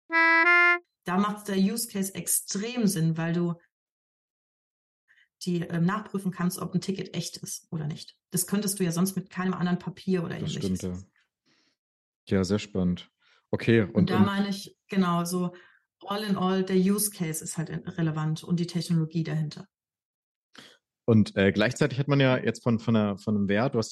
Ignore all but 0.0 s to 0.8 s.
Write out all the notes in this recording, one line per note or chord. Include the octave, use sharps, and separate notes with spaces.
E4
F4